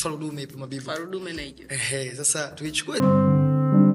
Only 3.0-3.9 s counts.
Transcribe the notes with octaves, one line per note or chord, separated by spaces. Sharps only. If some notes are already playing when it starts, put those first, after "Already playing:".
Already playing: G2 D3 G3 C4
D3
G3 D4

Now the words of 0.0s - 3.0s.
farudume ipo mabibu farudume Ehe, sasa tuichukue